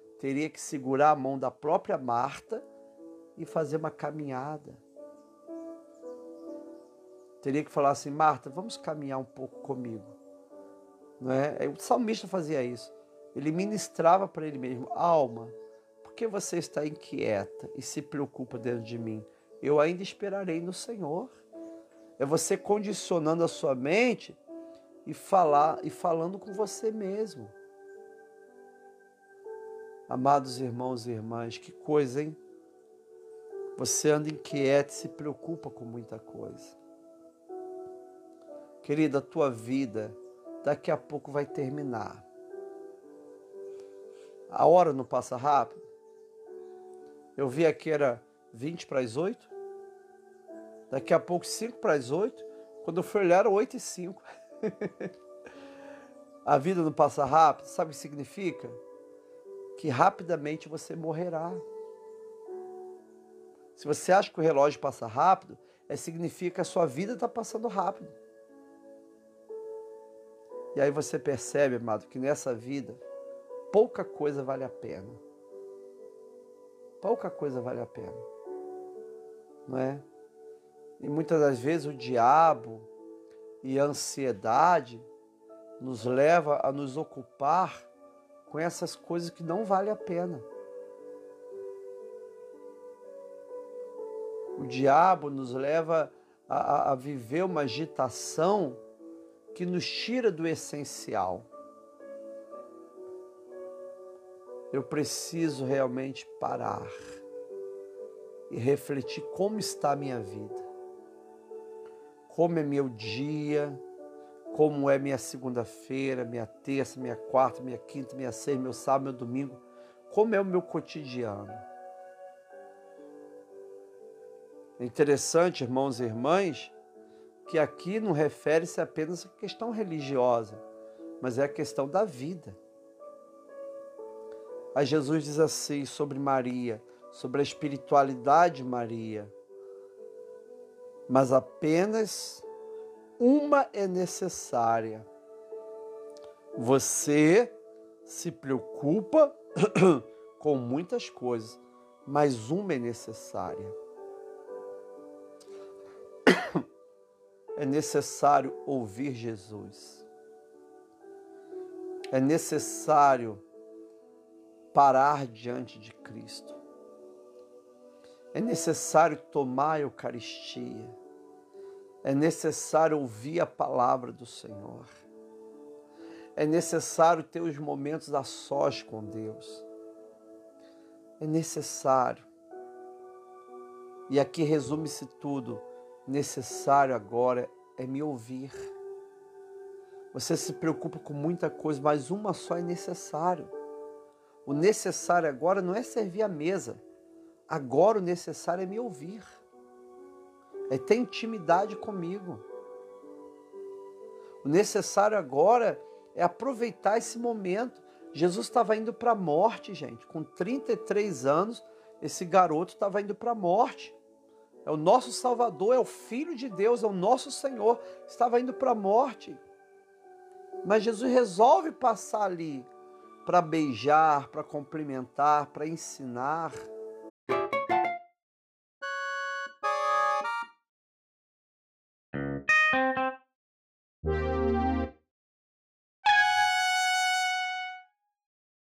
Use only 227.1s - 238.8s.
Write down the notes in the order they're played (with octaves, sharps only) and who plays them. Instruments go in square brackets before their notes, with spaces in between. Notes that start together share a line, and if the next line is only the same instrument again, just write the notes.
[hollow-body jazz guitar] F4 G4 G#4 C#5 D5 E5
C#5
F4 F5 F#5 A5
F5
[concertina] C#5 F#6
G#4 C#5 D5 G#5 D#6
A#5 D6 F6
[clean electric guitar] C#2
D#5
C4
C4
[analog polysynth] D#2 A#3 C4 G4
[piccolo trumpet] F#5 [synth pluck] G#5 G#6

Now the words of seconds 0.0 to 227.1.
teria que segurar a mão da própria Marta e fazer uma caminhada. Teria que falar assim, Marta, vamos caminhar um pouco comigo. Não é? O salmista fazia isso. Ele ministrava para ele mesmo, alma, por que você está inquieta e se preocupa dentro de mim? Eu ainda esperarei no Senhor. É você condicionando a sua mente e falar e falando com você mesmo. Amados irmãos e irmãs, que coisa, hein? Você anda inquieto e se preocupa com muita coisa. Querida, a tua vida daqui a pouco vai terminar. A hora não passa rápido? Eu vi aqui era 20 para as 8. Daqui a pouco 5 para as 8. Quando eu fui olhar era 8 e 5. a vida não passa rápido, sabe o que significa? Que rapidamente você morrerá. Se você acha que o relógio passa rápido, é significa que a sua vida está passando rápido. E aí você percebe, amado, que nessa vida pouca coisa vale a pena. Pouca coisa vale a pena. Não é? E muitas das vezes o diabo e a ansiedade nos leva a nos ocupar com essas coisas que não vale a pena. O diabo nos leva a, a, viver uma agitação que nos tira do essencial. Eu preciso realmente parar e refletir como está a minha vida, como é meu dia, como é minha segunda-feira, minha terça, minha quarta, minha quinta, minha sexta, meu sábado, meu domingo, como é o meu cotidiano. É interessante, irmãos e irmãs, que aqui não refere-se apenas à questão religiosa, mas é a questão da vida. Aí Jesus diz assim sobre Maria, sobre a espiritualidade de Maria. Mas apenas uma é necessária. Você se preocupa com muitas coisas, mas uma é necessária. É necessário ouvir Jesus. É necessário parar diante de Cristo. É necessário tomar a Eucaristia. É necessário ouvir a palavra do Senhor. É necessário ter os momentos a sós com Deus. É necessário. E aqui resume-se tudo. Necessário agora é me ouvir. Você se preocupa com muita coisa, mas uma só é necessário o necessário agora não é servir a mesa. Agora o necessário é me ouvir. É ter intimidade comigo. O necessário agora é aproveitar esse momento. Jesus estava indo para a morte, gente. Com 33 anos, esse garoto estava indo para a morte. É o nosso Salvador, é o Filho de Deus, é o nosso Senhor. Estava indo para a morte. Mas Jesus resolve passar ali para beijar, para cumprimentar, para ensinar.